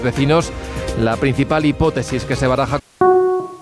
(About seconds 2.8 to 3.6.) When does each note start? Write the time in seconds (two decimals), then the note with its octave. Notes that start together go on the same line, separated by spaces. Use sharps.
3.01 F#4